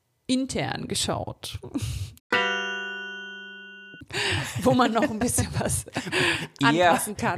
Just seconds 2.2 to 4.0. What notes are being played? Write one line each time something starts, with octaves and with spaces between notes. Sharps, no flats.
G3 F#4 B4 F5 F#6 F7 G7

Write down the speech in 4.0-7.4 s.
wo man noch ein bisschen was Eher, anpassen kann.